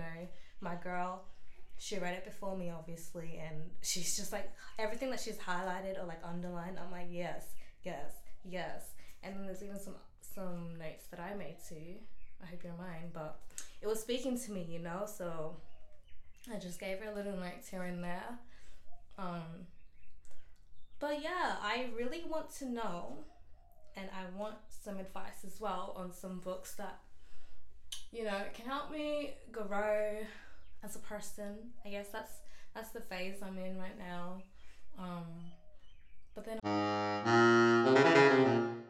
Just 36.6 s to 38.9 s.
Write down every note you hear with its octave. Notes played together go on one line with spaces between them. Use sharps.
G#2
A#2
C3
C#3
E3
C#3
C3
A#2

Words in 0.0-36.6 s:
know, my girl, she read it before me, obviously, and she's just like everything that she's highlighted or like underlined. I'm like, yes, yes, yes. And then there's even some some notes that I made too. I hope you don't mind, but it was speaking to me, you know. So I just gave her a little notes here and there. Um, but yeah, I really want to know and I want some advice as well on some books that you know can help me grow as a person. I guess that's that's the phase I'm in right now. Um, but then